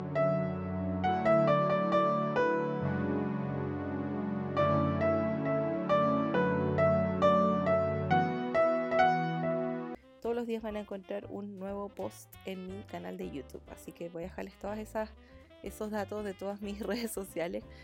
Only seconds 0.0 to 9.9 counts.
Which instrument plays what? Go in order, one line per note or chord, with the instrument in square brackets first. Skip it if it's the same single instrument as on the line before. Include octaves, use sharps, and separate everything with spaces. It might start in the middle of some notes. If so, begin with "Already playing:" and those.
Already playing: [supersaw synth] F#2 D3 F#3
[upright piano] E5
[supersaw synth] D3 F#3 A3 E4 [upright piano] F#5
[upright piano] E5
D5
D5
D5
B4
[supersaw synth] F#2 C#3 G#3 D4 F#4
[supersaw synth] F#2 D3 A3 C#4 E4 [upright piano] D5
[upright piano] E5
E5
D5
[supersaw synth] F#2 D3 F#3 A3 [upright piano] B4
[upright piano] E5
D5
E5
[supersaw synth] E3 B3 F#4 [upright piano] F#5
[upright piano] E5
E5
F#5
E5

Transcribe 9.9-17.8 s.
Todos los días van a encontrar un nuevo post en mi canal de YouTube, así que voy a dejarles todas esas esos datos de todas mis redes sociales